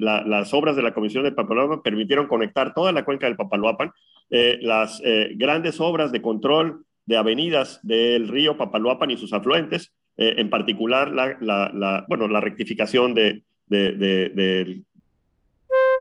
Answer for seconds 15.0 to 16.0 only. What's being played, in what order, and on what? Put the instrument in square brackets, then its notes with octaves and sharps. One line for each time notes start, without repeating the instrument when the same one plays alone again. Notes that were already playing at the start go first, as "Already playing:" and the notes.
[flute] C5